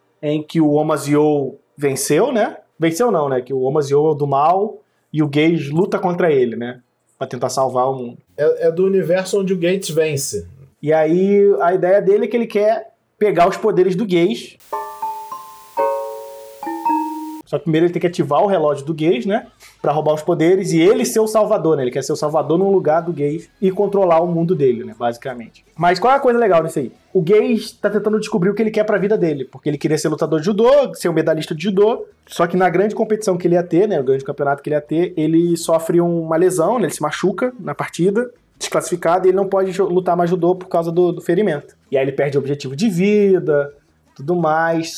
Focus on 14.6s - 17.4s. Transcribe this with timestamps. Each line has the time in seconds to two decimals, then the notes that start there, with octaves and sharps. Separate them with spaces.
14.73 G#4 D#5 A5 C6
15.02 A5
15.32 C6
15.77 G4 A4 C#5 G5 A#5
16.63 E4 G#5
16.85 D#4 A#5